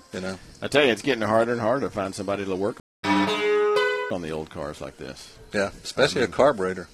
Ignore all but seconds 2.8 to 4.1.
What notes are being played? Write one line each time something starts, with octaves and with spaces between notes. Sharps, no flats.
F#2
G#3
B4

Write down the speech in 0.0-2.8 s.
You know, I tell you, it's getting harder and harder to find somebody to work